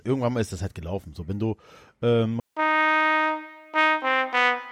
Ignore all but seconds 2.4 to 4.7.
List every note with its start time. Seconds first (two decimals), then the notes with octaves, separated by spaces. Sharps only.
2.58 D#4
3.75 D#4
4.03 C4
4.33 B3